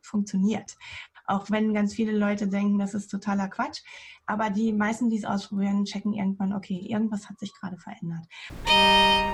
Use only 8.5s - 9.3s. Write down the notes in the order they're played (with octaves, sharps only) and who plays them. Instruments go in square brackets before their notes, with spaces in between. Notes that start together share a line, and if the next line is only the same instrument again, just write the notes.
[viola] G3 A#5 [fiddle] D#5